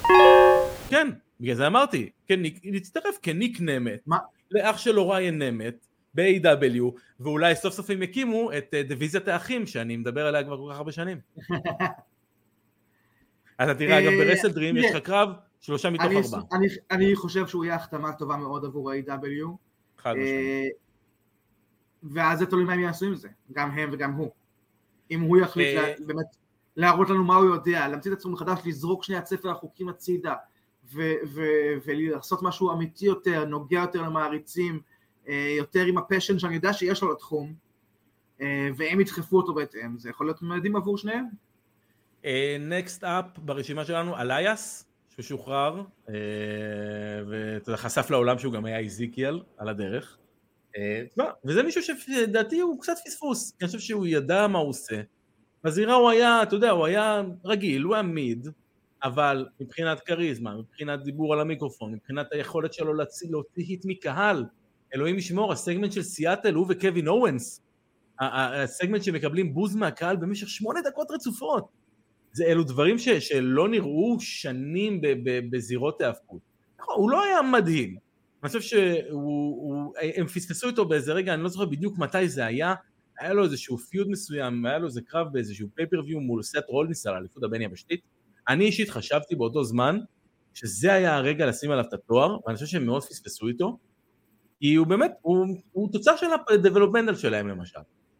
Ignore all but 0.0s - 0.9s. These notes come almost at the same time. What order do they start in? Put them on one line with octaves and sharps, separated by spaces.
A#5 F#4 G#5 D5 C5